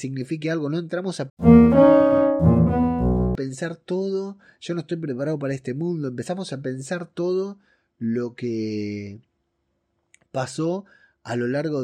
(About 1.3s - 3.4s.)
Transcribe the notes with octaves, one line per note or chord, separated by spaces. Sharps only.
E2 A#3
C#4 D#4
E2 A#2
B3
B1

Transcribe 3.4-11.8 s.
pensar todo, yo no estoy preparado para este mundo, empezamos a pensar todo lo que pasó a lo largo